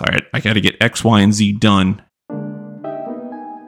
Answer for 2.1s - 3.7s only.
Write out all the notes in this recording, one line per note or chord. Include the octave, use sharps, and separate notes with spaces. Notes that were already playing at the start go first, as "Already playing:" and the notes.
D3 G#3 A#3 D4
D#4 G4 D#5 E5 G5
A#3 B3 D#4
G#5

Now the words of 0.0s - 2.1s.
All right, I got to get X, Y, and Z done.